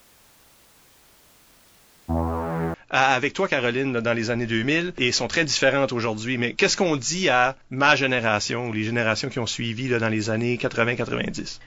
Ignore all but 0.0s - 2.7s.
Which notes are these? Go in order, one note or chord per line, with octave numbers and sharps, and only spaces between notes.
E2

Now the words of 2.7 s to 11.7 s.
avec toi, Caroline, dans les années 2000 et sont très différentes aujourd'hui. Mais qu'est-ce qu'on dit à ma génération ou les générations qui ont suivi là, dans les années 80-90?